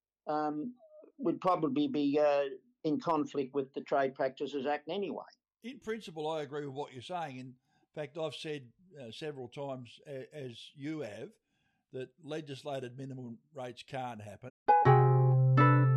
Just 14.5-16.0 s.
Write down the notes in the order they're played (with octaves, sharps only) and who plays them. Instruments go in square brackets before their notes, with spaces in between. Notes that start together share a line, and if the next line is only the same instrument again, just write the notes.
[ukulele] B4 G#5
[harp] C3 [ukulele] F#4 G#4 G5
[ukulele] D4 B4 [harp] A4